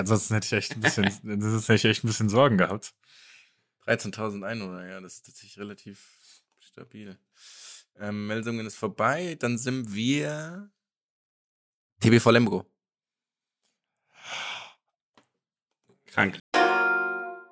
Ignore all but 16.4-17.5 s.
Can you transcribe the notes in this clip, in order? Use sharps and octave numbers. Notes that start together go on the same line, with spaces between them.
F#3 A#3 F4